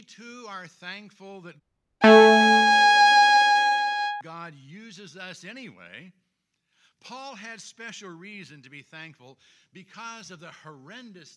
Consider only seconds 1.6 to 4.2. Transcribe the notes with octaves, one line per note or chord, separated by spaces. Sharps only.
A3 G#5